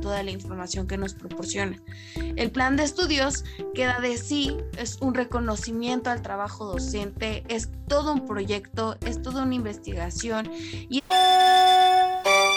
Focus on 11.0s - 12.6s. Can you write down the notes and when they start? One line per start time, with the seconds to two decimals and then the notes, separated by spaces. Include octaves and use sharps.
11.11 F#4 A6
12.25 G3 D6